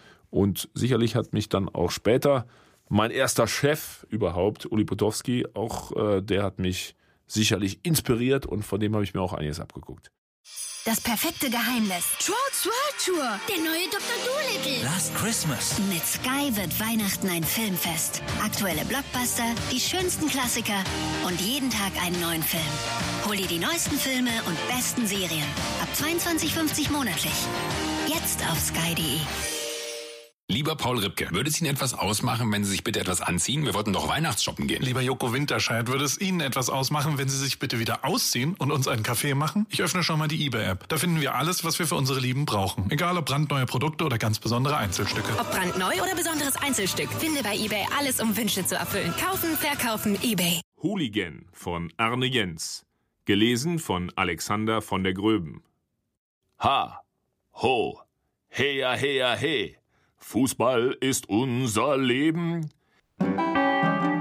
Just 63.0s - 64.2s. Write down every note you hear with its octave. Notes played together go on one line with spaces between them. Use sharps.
G2 F#3 C4 C#4
E4 G5
C#4 G4
E3 G3 G#3
F3 C#4 D4